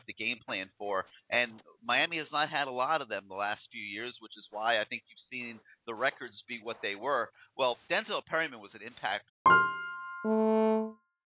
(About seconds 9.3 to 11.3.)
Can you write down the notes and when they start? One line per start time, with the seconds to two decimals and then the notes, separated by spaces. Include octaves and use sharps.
9.46 C6 F6
10.25 A3